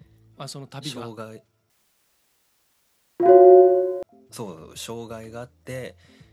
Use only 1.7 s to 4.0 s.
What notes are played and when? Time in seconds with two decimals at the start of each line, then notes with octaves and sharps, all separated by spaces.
3.20 F4
3.23 F5
3.26 F#4
3.29 C#5